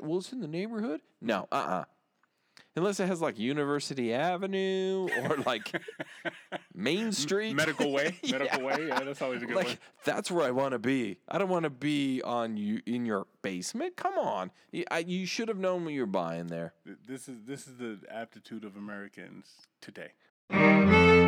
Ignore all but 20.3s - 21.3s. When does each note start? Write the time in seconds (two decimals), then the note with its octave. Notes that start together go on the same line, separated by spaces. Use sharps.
20.52 D#3 G3
20.87 F2 A4